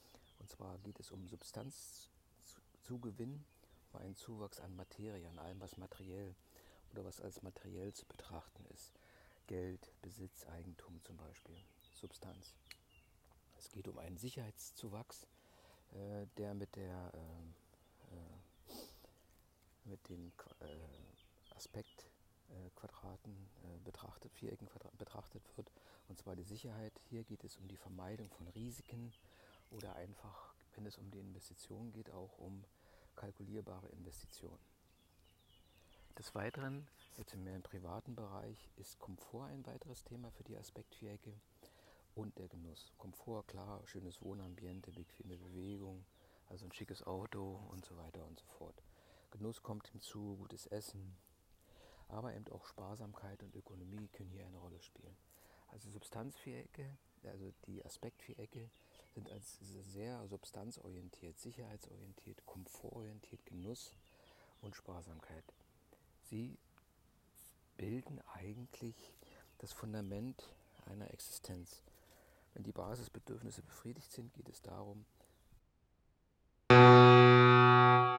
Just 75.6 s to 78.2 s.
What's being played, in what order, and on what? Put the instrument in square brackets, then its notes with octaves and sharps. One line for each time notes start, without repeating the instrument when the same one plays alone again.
[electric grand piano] B2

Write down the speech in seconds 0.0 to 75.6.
Und zwar geht es um Substanzzugewinn, um einen Zuwachs an Materie, an allem, was materiell oder was als materiell zu betrachten ist. Geld, Besitz, Eigentum zum Beispiel, Substanz. Es geht um einen Sicherheitszuwachs äh, der mit der ähm, äh, mit den äh, Aspektquadraten äh, betrachtet, Vierecken betrachtet wird, und zwar die Sicherheit. Hier geht es um die Vermeidung von Risiken oder einfach, wenn es um die Investitionen geht, auch um kalkulierbare Investitionen. Des Weiteren, jetzt mehr im privaten Bereich, ist Komfort ein weiteres Thema für die Aspektvierecke und der Genuss. Komfort, klar, schönes Wohnambiente, bequeme Bewegung, also ein schickes Auto und so weiter und so fort. Genuss kommt hinzu, gutes Essen, aber eben auch Sparsamkeit und Ökonomie können hier eine Rolle spielen. Also Substanzvierecke, also die Aspektvierecke sind als sehr substanzorientiert, sicherheitsorientiert, komfortorientiert, Genuss und Sparsamkeit. Sie bilden eigentlich das Fundament einer Existenz. Wenn die Basisbedürfnisse befriedigt sind, geht es darum,